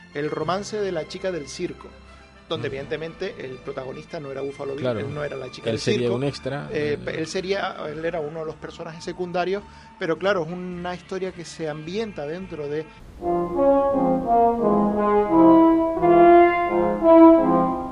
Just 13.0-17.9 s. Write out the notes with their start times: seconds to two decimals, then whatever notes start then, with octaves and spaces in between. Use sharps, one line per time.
13.20 G2 F3 F4
13.55 C#4
13.90 G#2 F3 C4
14.25 A#3
14.60 F2 E3 G#3
14.94 G#3
15.28 F2 C3 F3 E4
15.97 G#2 E3 F4
16.68 G#2 F3
17.02 E4
17.37 G#2 F3 C4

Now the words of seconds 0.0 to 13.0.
El romance de la chica del circo donde mm. evidentemente el protagonista no era Buffalo Bill, claro. él no era la chica él del sería circo. un extra. Eh, él sería, él era uno de los personajes secundarios, pero claro, es una historia que se ambienta dentro de